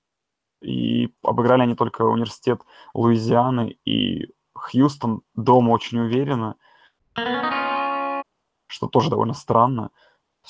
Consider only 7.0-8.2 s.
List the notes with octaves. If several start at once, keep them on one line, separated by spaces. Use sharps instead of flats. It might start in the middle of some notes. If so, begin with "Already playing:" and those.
A#3
B3
C#4
D#4
C#4 F4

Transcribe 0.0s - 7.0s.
и обыграли они только университет Луизианы и Хьюстон дома очень уверенно,